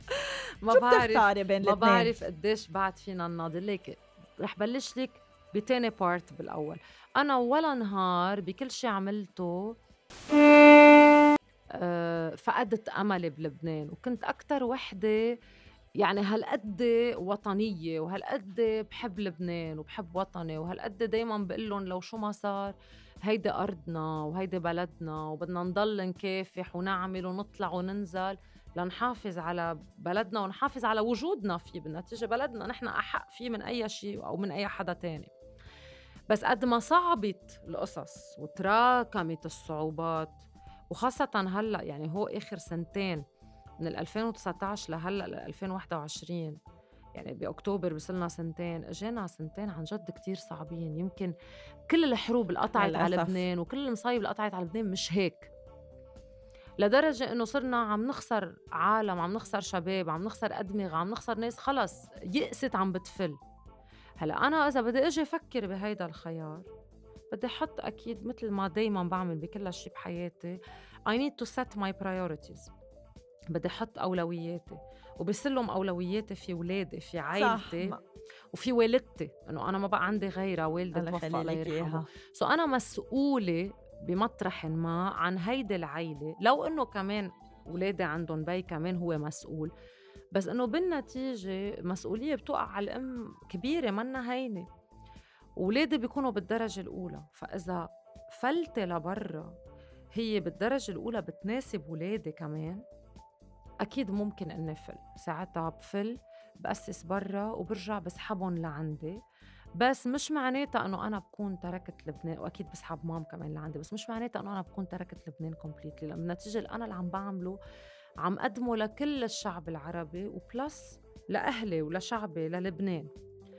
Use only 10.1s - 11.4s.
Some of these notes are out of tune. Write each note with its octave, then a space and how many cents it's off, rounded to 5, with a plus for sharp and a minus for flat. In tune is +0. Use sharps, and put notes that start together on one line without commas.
D4 +10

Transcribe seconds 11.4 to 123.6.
آه، فقدت أملي بلبنان وكنت أكثر وحدة يعني هالقد وطنية وهالقد بحب لبنان وبحب وطني وهالقد دايما بقول لهم لو شو ما صار هيدي أرضنا وهيدي بلدنا وبدنا نضل نكافح ونعمل ونطلع وننزل لنحافظ على بلدنا ونحافظ على وجودنا فيه. بالنتيجة بلدنا نحن أحق فيه من أي شيء أو من أي حدا تاني. بس قد ما صعبت القصص وتراكمت الصعوبات وخاصة هلأ يعني هو آخر سنتين من 2019 لهلا ل 2021 يعني بأكتوبر بصلنا سنتين. إجينا سنتين عن جد كتير صعبين. يمكن كل الحروب اللي قطعت على لبنان وكل المصايب اللي قطعت على لبنان مش هيك. لدرجة إنه صرنا عم نخسر عالم عم نخسر شباب عم نخسر أدمغة عم نخسر ناس خلص يأست عم بتفل. هلا أنا إذا بدي أجي أفكر بهيدا الخيار بدي أحط أكيد مثل ما دايما بعمل بكل شيء بحياتي I need to set my priorities. بدي أحط أولوياتي وبسلم أولوياتي في ولادي في عائلتي صح. وفي والدتي إنه أنا ما بقى عندي غيرها والدة توفى الله يرحمها سو أنا مسؤولة بمطرح ما عن هيدي العيلة. لو إنه كمان ولادي عندهم بي كمان هو مسؤول. بس إنه بالنتيجة مسؤولية بتقع على الأم كبيرة منا هينة. ولادي بيكونوا بالدرجة الأولى. فإذا فلتة لبرا هي بالدرجة الأولى بتناسب ولادي كمان. أكيد ممكن إني فل. ساعتها بفل بأسس برا وبرجع بسحبهم لعندي. بس مش معناتها إنه أنا بكون تركت لبنان وأكيد بسحب mam كمان لعندي بس مش معناتها إنه أنا بكون تركت لبنان completely لأنه النتيجة اللي أنا اللي عم بعمله عم قدمه لكل الشعب العربي و plus لأهلي ولشعبي للبنان.